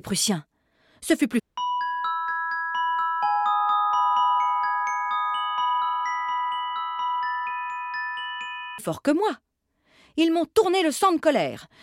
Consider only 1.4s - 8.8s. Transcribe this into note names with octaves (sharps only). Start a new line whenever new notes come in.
B5
G#6
E6
G#6
G#6
B5
E6
G#5
D#6
D#6
B5
B5
C#7
G#6
C#7
D#6
F#7
B5
E6
B6
B5
F#7
E6
B5
A6
D#7
D#7
A6
F#7
D#7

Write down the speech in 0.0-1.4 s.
Prussiens, ce fut plus